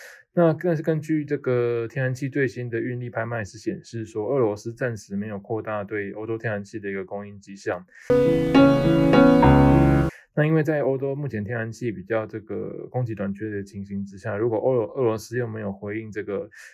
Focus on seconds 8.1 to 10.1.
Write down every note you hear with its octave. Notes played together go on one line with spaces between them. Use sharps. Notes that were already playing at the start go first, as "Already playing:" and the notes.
Already playing: C#3 B3
E3
C#3 C#4
E3
B3 C#4
C#2
E3